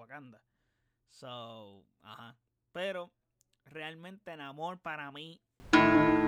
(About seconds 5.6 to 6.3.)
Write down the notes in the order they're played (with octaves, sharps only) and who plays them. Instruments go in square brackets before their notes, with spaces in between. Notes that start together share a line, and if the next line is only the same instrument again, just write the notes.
[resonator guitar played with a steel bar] A2 [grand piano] D#3
[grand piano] D#3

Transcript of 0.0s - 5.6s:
Wakanda. So, ajá. Pero realmente Namor para mí